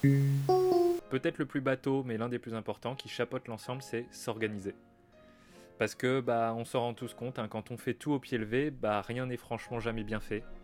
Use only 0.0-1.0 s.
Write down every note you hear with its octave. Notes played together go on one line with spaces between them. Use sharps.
C#3
F#4
F4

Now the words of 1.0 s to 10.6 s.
peut-être le plus bateau, mais l'un des plus importants, qui chapeaute l'ensemble, c'est s'organiser. Parce que bah on s'en rend tous compte, hein, quand on fait tout au pied levé, bah rien n'est franchement jamais bien fait.